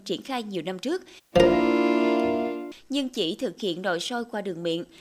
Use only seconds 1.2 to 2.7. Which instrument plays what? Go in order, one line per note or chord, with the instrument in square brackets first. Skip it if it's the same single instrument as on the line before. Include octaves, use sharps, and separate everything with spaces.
[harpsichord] F3 A#4 [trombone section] A#3 E4 [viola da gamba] D4 F4